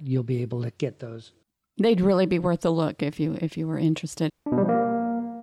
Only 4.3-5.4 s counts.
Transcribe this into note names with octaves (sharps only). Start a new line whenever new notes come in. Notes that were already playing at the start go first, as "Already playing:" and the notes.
D4
B2
G3
F3
A#3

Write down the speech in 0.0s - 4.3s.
you'll be able to get those. They'd really be worth a look if you if you were interested